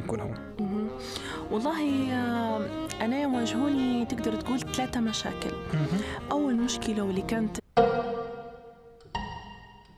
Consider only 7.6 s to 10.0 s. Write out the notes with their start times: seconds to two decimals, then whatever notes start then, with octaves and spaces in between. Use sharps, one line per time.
7.77 A#3 A#4
9.15 A#5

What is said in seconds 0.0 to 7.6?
كلهم. والله آه، أنا يواجهوني تقدر تقول ثلاثة مشاكل. أول مشكلة واللي كانت